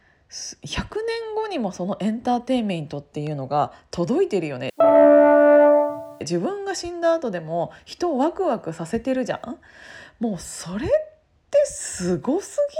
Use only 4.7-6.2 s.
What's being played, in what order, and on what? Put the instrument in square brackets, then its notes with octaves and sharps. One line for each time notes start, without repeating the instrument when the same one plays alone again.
[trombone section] D4 [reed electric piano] E5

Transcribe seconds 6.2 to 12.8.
自分が死んだ後でも人をワクワクさせてるじゃん。もうそれってすごす